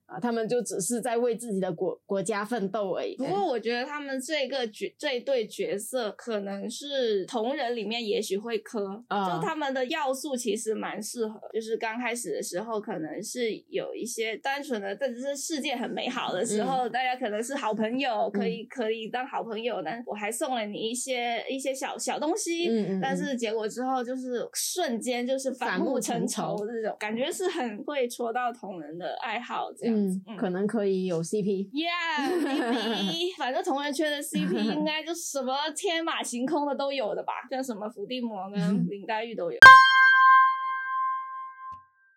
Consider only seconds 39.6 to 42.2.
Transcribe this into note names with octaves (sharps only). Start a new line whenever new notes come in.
C6 G6